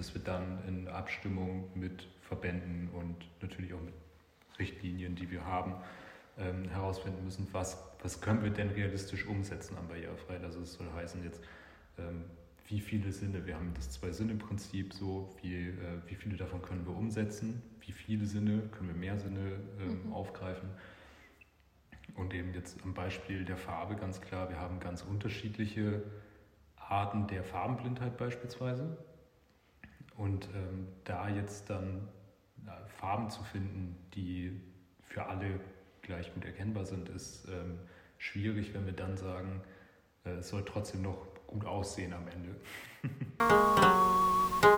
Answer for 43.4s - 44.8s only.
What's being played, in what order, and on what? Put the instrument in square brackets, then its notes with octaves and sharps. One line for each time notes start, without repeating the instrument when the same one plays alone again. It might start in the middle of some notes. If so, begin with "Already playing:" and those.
Already playing: [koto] A#3 [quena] C#6
[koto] G#3
G3
F#3
[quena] C#6
[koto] G#3 [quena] C6